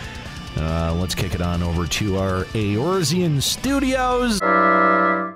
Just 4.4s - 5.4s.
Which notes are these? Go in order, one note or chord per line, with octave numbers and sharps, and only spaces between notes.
G2 F#3 E4 F4 E5 D6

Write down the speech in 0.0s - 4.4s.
Uh, let's kick it on over to our Eorzean studios.